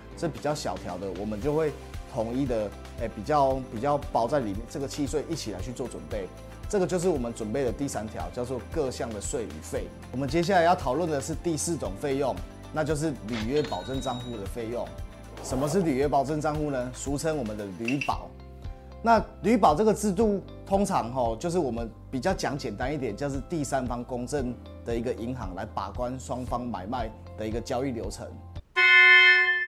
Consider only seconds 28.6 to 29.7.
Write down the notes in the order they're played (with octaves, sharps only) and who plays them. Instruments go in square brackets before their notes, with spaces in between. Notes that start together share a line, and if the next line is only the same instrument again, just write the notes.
[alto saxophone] F#4 [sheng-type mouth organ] C6 [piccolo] A6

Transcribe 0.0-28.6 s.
是比较小条的，我们就会统一的，诶，比较比较包在里面，这个契税一起来去做准备。这个就是我们准备的第三条，叫做各项的税与费。我们接下来要讨论的是第四种费用，那就是履约保证账户的费用。什么是履约保证账户呢？俗称我们的履保。那履保这个制度，通常哈，就是我们比较讲简单一点，就是第三方公证的一个银行来把关双方买卖的一个交易流程。